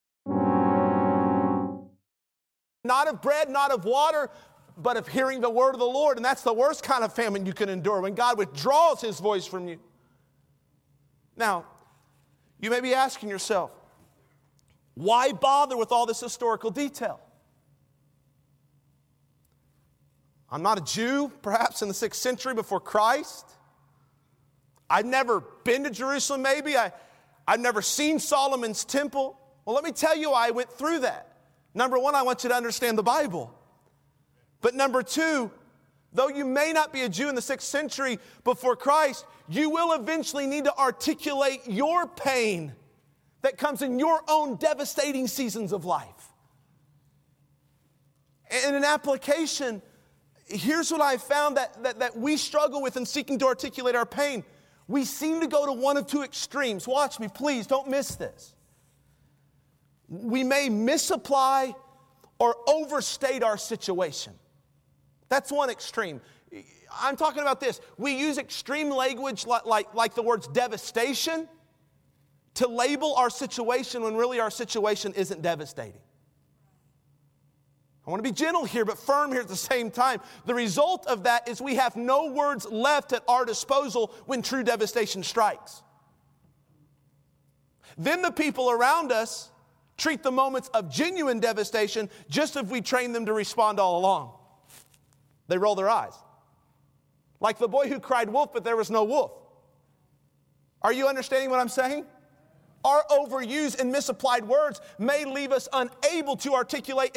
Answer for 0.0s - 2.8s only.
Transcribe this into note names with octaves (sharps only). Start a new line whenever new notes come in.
G2 A#2 F#3 C4 C#4